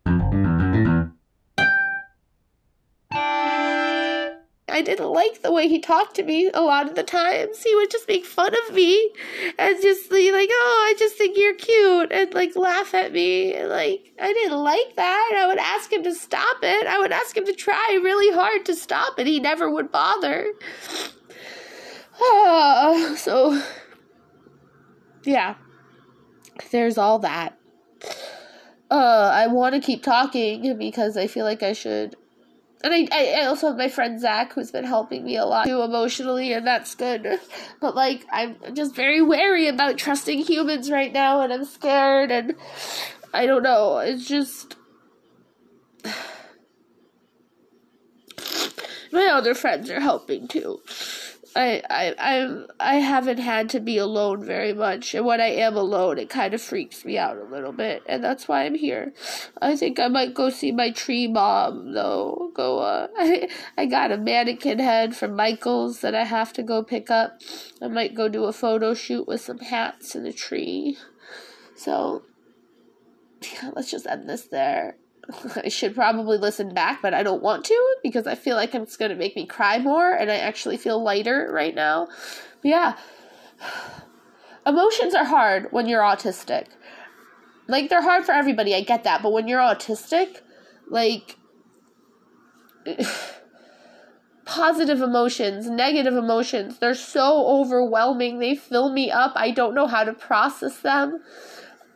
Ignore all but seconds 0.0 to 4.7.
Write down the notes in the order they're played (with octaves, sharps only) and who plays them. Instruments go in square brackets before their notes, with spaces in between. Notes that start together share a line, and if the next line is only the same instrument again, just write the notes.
[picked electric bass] F2
F#1
G2
E2
F#2
A2
E2
[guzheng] G5
[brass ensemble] E4 G5 [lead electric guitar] D5 A5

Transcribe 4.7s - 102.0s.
I didn't like the way he talked to me a lot of the times. He would just make fun of me and just be like, oh, I just think you're cute and like laugh at me. And, like, I didn't like that. I would ask him to stop it. I would ask him to try really hard to stop it. He never would bother. So, yeah, there's all that uh, I want to keep talking because I feel like I should. And I, I also have my friend Zach who's been helping me a lot too emotionally, and that's good. But like, I'm just very wary about trusting humans right now, and I'm scared, and I don't know. It's just. My other friends are helping too. I, I, I, I haven't had to be alone very much, and when I am alone, it kind of freaks me out a little bit, and that's why I'm here. I think I might go see my tree mom, though. Go, uh, I, I got a mannequin head from Michaels that I have to go pick up. I might go do a photo shoot with some hats and a tree. So, yeah, let's just end this there. I should probably listen back, but I don't want to because I feel like it's going to make me cry more and I actually feel lighter right now. But yeah. Emotions are hard when you're autistic. Like they're hard for everybody, I get that, but when you're autistic, like positive emotions, negative emotions, they're so overwhelming. They fill me up. I don't know how to process them.